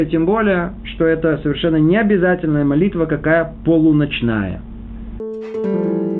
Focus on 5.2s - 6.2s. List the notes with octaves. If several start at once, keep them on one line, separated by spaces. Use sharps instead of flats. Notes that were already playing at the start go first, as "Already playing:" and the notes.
Already playing: A3
A3
G3
F3
E3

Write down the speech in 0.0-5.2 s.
тем более, что это совершенно не обязательная молитва, какая полуночная.